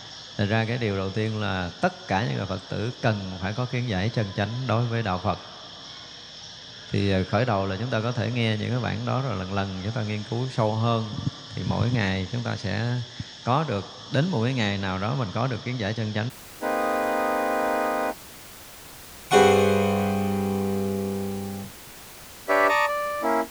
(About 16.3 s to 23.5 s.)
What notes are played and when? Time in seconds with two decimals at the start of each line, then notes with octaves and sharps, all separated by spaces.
16.62 A#3 C4 D#4 G#4 B4
19.31 G2 C4 G#4 F#5 C#6
22.49 D4 G4 B4 C#5 D5 E5
22.69 D5 A5 A#5 C#6 D#6
22.87 D5
23.22 A#3 C#4 E4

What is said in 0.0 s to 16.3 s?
Thành ra cái điều đầu tiên là tất cả những người Phật tử cần phải có kiến giải chân chánh đối với Đạo Phật. Thì ờ, khởi đầu là chúng ta có thể nghe những cái bản đó rồi lần lần chúng ta nghiên cứu sâu hơn. Thì mỗi ngày chúng ta sẽ có được đến một cái ngày nào đó mình có được kiến giải chân chánh